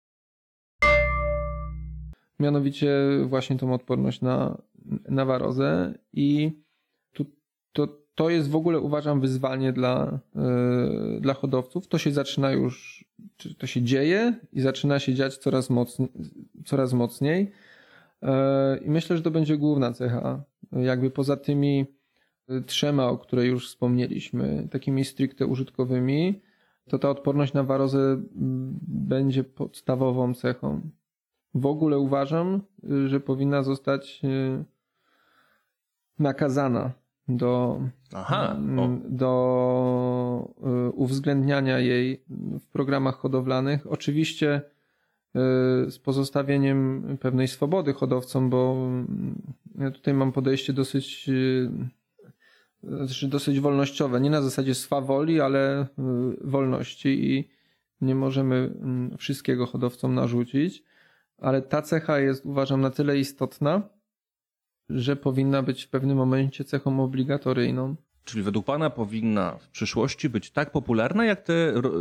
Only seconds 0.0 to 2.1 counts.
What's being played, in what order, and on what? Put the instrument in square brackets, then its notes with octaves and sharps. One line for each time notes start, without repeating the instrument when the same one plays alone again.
[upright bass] B1 D#3 [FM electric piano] D5 [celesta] C7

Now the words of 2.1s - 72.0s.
mianowicie właśnie tą odporność na, na warozę i tu, to, to jest w ogóle uważam wyzwanie dla, yy, dla hodowców. To się zaczyna już, to się dzieje i zaczyna się dziać coraz, mocniej, coraz mocniej. Yy, I myślę, że to będzie główna cecha. Jakby poza tymi trzema, o której już wspomnieliśmy, takimi stricte użytkowymi, to ta odporność na warozę będzie podstawową cechą. W ogóle uważam, że powinna zostać e, nakazana do, Aha, do e, uwzględniania jej w programach hodowlanych. Oczywiście z pozostawieniem pewnej swobody hodowcom, bo ja tutaj mam podejście dosyć znaczy dosyć wolnościowe. Nie na zasadzie swawoli, ale y, wolności i nie możemy mm, wszystkiego hodowcom narzucić. Ale ta cecha jest, uważam, na tyle istotna, że powinna być w pewnym momencie cechą obligatoryjną. Czyli według Pana powinna w przyszłości być tak popularna, jak te